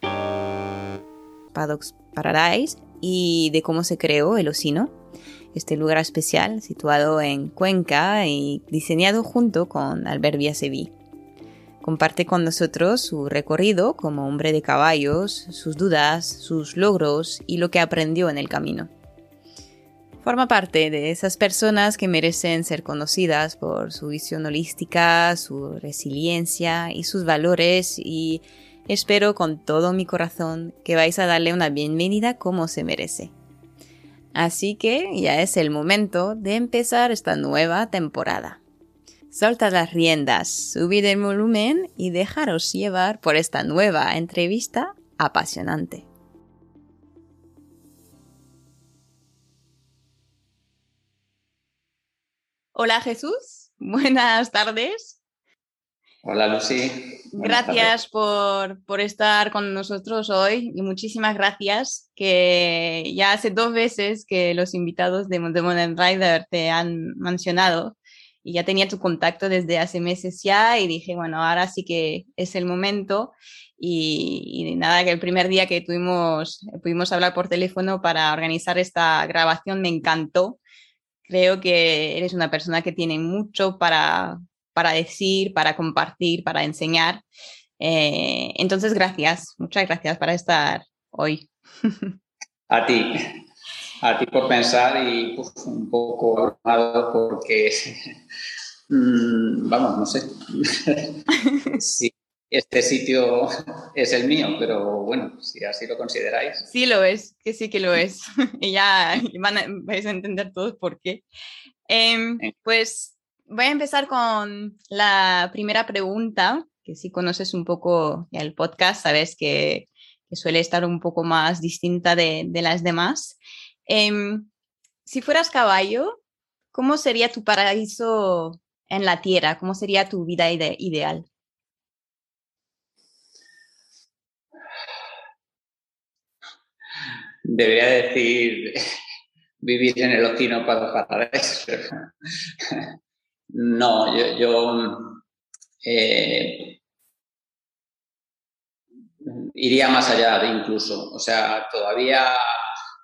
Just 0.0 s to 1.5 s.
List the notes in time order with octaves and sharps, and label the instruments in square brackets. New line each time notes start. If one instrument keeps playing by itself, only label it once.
[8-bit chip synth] G2 [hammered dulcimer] D#4 A4 D#5 [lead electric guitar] G4 C#5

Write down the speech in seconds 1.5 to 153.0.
Paddocks Paradise y de cómo se creó el Osino, este lugar especial situado en Cuenca y diseñado junto con Albert Biasevi. Comparte con nosotros su recorrido como hombre de caballos, sus dudas, sus logros y lo que aprendió en el camino. Forma parte de esas personas que merecen ser conocidas por su visión holística, su resiliencia y sus valores y Espero con todo mi corazón que vais a darle una bienvenida como se merece. Así que ya es el momento de empezar esta nueva temporada. Soltad las riendas, subid el volumen y dejaros llevar por esta nueva entrevista apasionante. Hola Jesús, buenas tardes. Hola Lucy. Gracias por, por, estar con nosotros hoy y muchísimas gracias que ya hace dos veces que los invitados de, de Modern Rider te han mencionado y ya tenía tu contacto desde hace meses ya y dije, bueno, ahora sí que es el momento y, y, nada, que el primer día que tuvimos, pudimos hablar por teléfono para organizar esta grabación me encantó. Creo que eres una persona que tiene mucho para, para decir, para compartir, para enseñar. Eh, entonces, gracias, muchas gracias para estar hoy. A ti, a ti por pensar y un poco armado porque, mm, vamos, no sé si este sitio es el mío, pero bueno, si así lo consideráis. Sí lo es, que sí que lo es. y ya van a, vais a entender todos por qué. Em, pues voy a empezar con la primera pregunta, que si conoces un poco el podcast, sabes que, suele estar un poco más distinta de, las demás. Em, si fueras caballo, ¿cómo sería tu paraíso en la tierra? ¿Cómo sería tu vida ideal? Debería decir vivir en el Ocino para eso. No, yo, eh, iría más allá de incluso. O sea, todavía